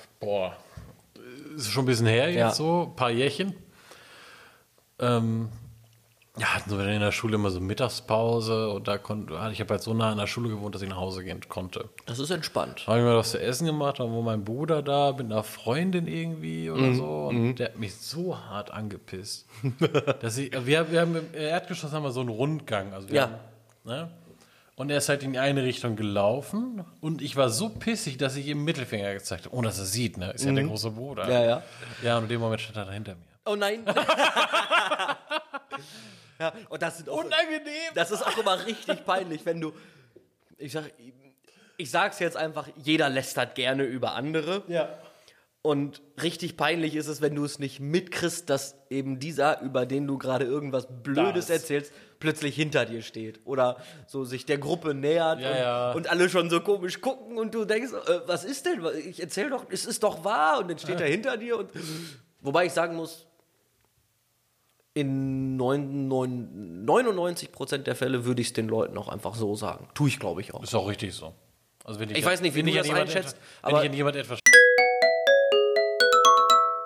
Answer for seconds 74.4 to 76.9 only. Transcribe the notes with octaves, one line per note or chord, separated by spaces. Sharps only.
B6
B4 G#6
F#5
E5
C#5
G#4
E5
B4 F#6
E6
E5 C#6
E6
E5 E6